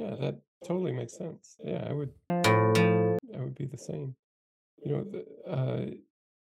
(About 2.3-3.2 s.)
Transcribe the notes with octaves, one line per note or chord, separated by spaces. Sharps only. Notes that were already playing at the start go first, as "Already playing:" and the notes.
Already playing: F3
A2
F3